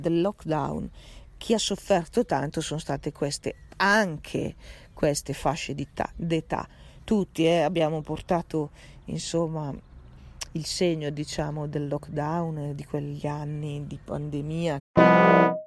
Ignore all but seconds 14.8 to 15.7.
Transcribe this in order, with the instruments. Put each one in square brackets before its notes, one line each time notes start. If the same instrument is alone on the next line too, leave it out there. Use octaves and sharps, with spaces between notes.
[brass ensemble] C2 [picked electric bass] F3 [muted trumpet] B3 [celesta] D#5